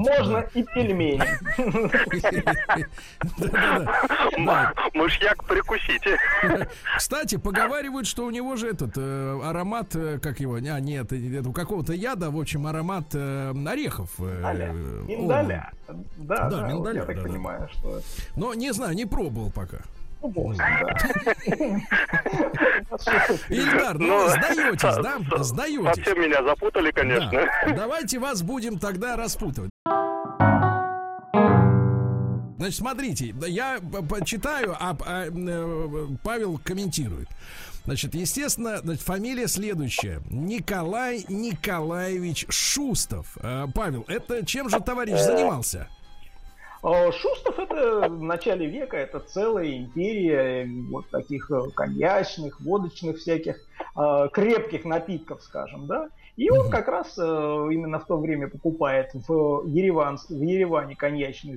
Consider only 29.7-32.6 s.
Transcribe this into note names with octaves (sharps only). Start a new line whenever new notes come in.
E4 G4
G#1 C#4 E4 F#5 A#5
F#4
G#3 A#3 G#4
B1 G2